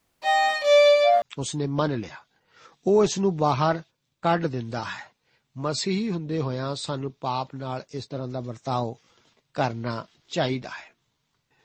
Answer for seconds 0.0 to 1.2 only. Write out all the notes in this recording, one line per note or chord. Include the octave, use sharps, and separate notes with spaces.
D#5 G5
D5
F5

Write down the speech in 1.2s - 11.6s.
ਉਸਨੇ ਮੰਨ ਲਿਆ। ਉਹ ਇਸ ਨੂੰ ਬਾਹਰ ਕੱਢ ਦਿੰਦਾ ਹੈ। ਮਸੀਹੀ ਹੁੰਦੇ ਹੋਇਆਂ ਸਾਨੂੰ ਪਾਪ ਨਾਲ ਇਸ ਤਰ੍ਹਾਂ ਦਾ ਵਰਤਾਓ ਕਰਨਾ ਚਾਹੀਦਾ ਹੈ।